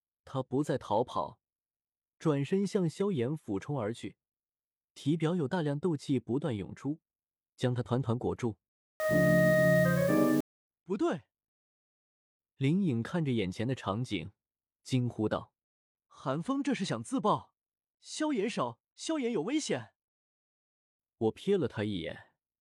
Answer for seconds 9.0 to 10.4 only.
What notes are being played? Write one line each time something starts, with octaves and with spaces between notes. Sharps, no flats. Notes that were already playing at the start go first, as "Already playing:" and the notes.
Already playing: D#5
D2 C#3 F3 A3 D4
E2 C#3 F3
C5
C#5
D3 G3 B3 D#4 G#4 D5